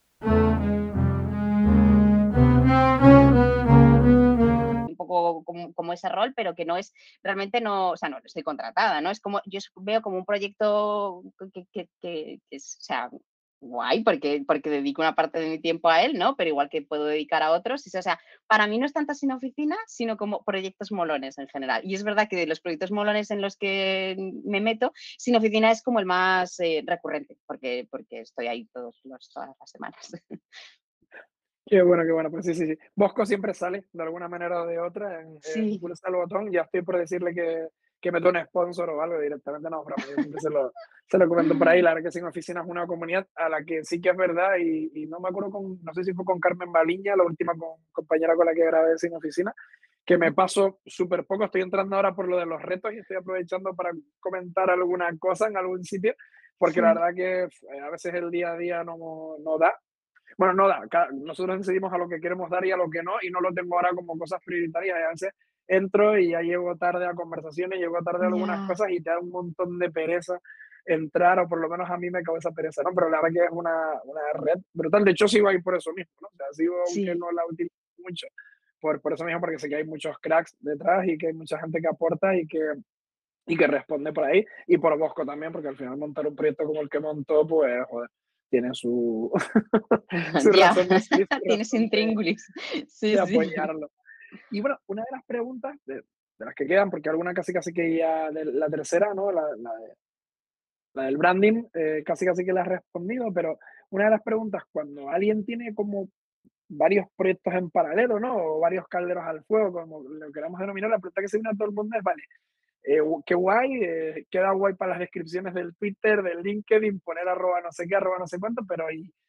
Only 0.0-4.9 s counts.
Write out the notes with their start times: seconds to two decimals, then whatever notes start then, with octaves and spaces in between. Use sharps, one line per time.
0.25 E2 C#3 A3
0.60 G#3
0.94 F2 C3 G3
1.29 G#3
1.63 D#2 C#3
2.31 D2 C3 B3
2.66 C4
3.00 C#2 C3 C#4
3.35 B3
3.68 C#2 C#3 A#3
4.03 B3
4.37 D#2 C#3 A#3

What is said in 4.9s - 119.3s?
un poco como, ese rol, pero que no es, realmente no, o sea, no estoy contratada, ¿no? Es como, yo veo como un proyecto que es, o sea, guay porque, porque dedico una parte de mi tiempo a él, ¿no? Pero igual que puedo dedicar a otros. O sea, para mí no es tanto sin oficina, sino como proyectos molones en general. Y es verdad que de los proyectos molones en los que me meto, sin oficina es como el más eh, recurrente, porque, porque estoy ahí todos los, todas las semanas. Qué bueno, qué bueno. Pues sí, sí, sí. Bosco siempre sale de alguna manera o de otra en, sí. el botón. Ya estoy por decirle que que me un sponsor o algo directamente, no, pero yo siempre se lo, se lo comento por ahí. La verdad que Sin Oficina es una comunidad a la que sí que es verdad y, y no me acuerdo con, no sé si fue con Carmen Baliña, la última compañera con la que grabé Sin Oficina, que me paso súper poco. Estoy entrando ahora por lo de los retos y estoy aprovechando para comentar alguna cosa en algún sitio, porque la verdad que eh, a veces el día a día no, no da. Bueno, no da. Nosotros decidimos a lo que queremos dar y a lo que no, y no lo tengo ahora como cosas prioritarias. Y a veces entro y ya llego tarde a conversaciones, llego tarde a algunas cosas y te da un montón de pereza entrar, o por lo menos a mí me causa pereza, ¿no? Pero la verdad que es una, una red brutal. De hecho, sigo ahí por eso mismo, ¿no? O sea, sigo aunque no la utilizo mucho, por, por eso mismo, porque sé que hay muchos cracks detrás y que hay mucha gente que aporta y que, y que responde por ahí. Y por Bosco también, porque al final montar un proyecto como el que montó, pues, joder, tiene su, su razón Tiene su intríngulis. Sí, de apoyarlo. Y bueno, una de las preguntas, de, las que quedan, porque alguna casi casi que ya, de la tercera, ¿no? La, la, del branding, eh, casi casi que la has respondido, pero una de las preguntas, cuando alguien tiene como varios proyectos en paralelo, ¿no? O varios calderos al fuego, como lo queramos denominar, la pregunta que se viene a todo el mundo es, vale, eh, qué guay, eh, queda guay para las descripciones del Twitter, del LinkedIn, poner arroba no sé qué, arroba no sé cuánto, pero ¿y,